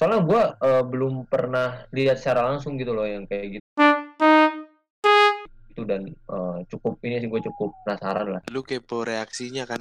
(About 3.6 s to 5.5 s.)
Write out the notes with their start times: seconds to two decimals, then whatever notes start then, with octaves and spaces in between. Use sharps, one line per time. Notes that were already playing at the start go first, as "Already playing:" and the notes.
3.79 D4
4.21 D#4
5.05 G#4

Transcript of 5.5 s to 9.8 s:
gitu dan eh, cukup ini sih gue cukup penasaran lah Lu kepo reaksinya kan